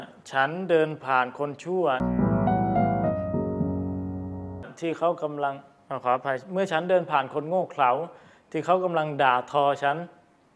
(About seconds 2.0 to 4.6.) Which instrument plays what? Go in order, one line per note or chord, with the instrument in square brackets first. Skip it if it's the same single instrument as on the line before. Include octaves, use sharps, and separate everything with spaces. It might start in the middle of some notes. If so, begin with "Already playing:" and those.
Already playing: [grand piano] B1
A2 E3 G3
B1 F#5
A2 E3 G3 F5
F#2 D#5
C#3 F#3 A#3
F#2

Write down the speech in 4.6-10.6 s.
ที่เขากำลังขออภัยเมื่อฉันเดินผ่านคนโง่เขลาที่เขากำลังด่าทอฉัน